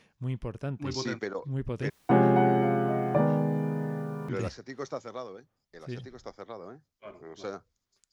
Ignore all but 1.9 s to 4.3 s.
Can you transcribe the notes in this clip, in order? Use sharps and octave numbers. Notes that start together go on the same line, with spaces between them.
C3 F3 G#3 C#4 F#5
F#5
F5
D#5
D#3 G#3 B3 D5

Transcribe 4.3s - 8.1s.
pero el asiático está cerrado, ¿eh? El asiático está cerrado, ¿eh? o sea,